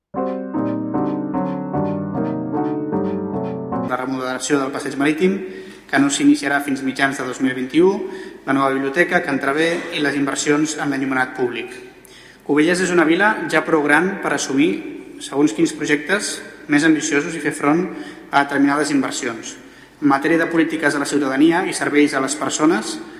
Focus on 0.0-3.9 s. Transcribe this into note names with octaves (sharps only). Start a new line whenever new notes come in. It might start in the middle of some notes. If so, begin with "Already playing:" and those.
G3 C4 F#4 C5
A#2 G3 C4 D#4
D3 G3 C4 D#4 F#4
D3 F#3 C4
G2 D#3 G3 D4 F#4
C3 F#3 A#3 D#4
D3 A3 D#4 F#4
G2 F#3 A3 D#4 G4
C3 F#3 A3
A#2 F#3 C4 F#4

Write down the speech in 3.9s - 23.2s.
La remodelació del passeig marítim, que no s'iniciarà fins mitjans de 2021, la nova biblioteca, que entrevé, i les inversions en l'enllumenat públic. Cubelles és una vila ja prou gran per assumir segons quins projectes més ambiciosos i fer front a determinades inversions. En matèria de polítiques a la ciutadania i serveis a les persones,